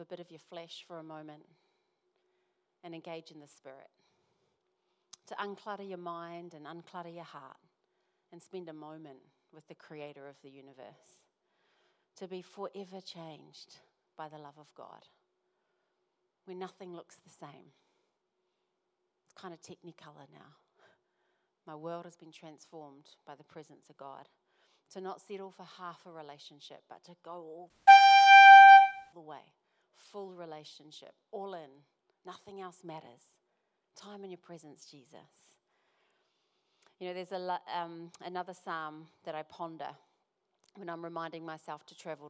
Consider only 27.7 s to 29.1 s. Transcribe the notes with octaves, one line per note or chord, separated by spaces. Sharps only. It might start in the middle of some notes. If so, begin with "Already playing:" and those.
G5